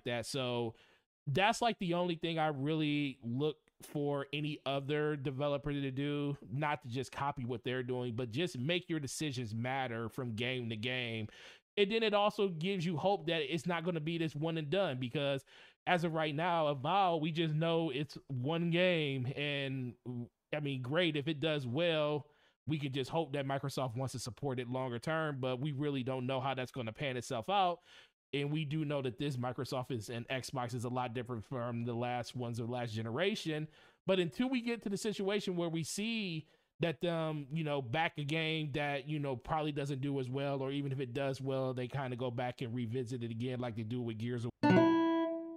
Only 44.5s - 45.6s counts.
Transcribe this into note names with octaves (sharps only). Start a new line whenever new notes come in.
D4
F#3
E4